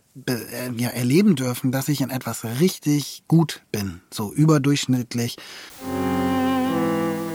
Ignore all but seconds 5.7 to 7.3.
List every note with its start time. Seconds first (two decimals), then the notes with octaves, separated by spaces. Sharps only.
5.83 F#2 C#3 F#3 C4
6.65 G#2 E3